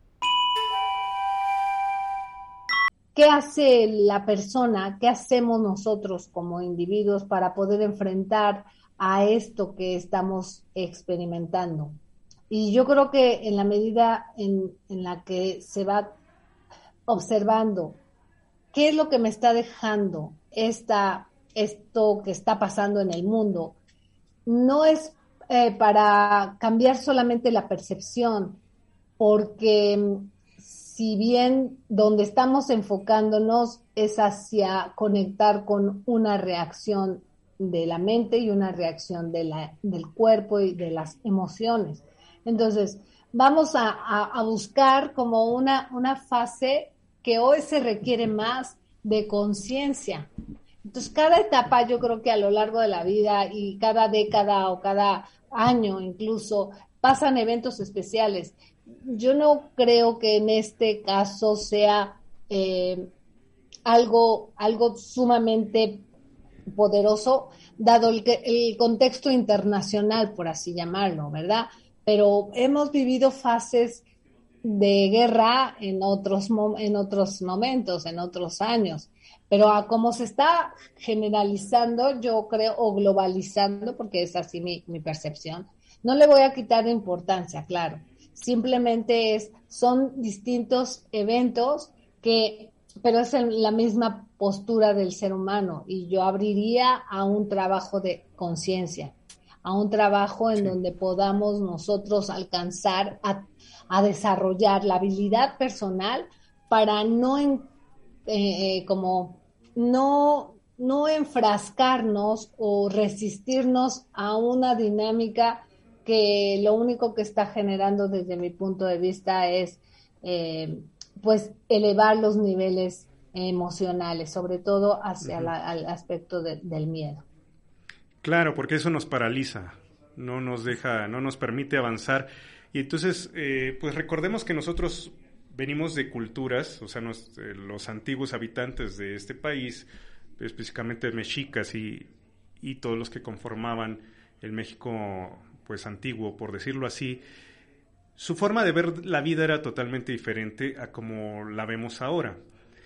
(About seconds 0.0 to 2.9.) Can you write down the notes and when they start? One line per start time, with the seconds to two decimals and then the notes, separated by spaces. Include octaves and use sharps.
0.22 B5 D#7 F#7
0.56 A4
0.72 G5
2.69 C#6 E6 B6